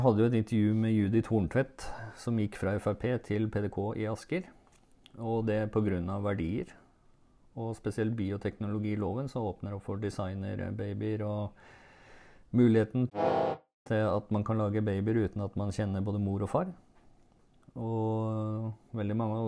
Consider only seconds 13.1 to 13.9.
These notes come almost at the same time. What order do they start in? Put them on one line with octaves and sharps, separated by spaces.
G#2 E3 F2 C3 D#3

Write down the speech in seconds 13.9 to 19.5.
til at man kan lage babyer uten at man kjenner både mor og far. Og veldig mange av